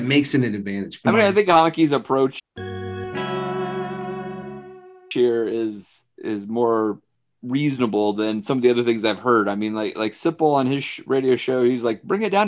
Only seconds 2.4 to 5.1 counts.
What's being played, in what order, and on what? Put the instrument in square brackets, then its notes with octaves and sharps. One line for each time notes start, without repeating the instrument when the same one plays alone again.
[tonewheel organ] G2 A#3 G#6 [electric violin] F#4
[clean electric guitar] C#2 C#4 E4 [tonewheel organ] F#3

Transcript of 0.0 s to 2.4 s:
that makes it an advantage. I mean, I think Honky's approach